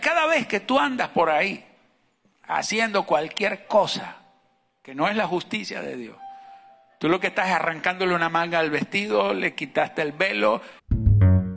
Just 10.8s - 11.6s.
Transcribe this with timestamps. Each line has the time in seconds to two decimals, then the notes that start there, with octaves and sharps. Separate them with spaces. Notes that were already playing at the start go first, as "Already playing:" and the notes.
10.91 A2
11.06 G#2
11.21 F#2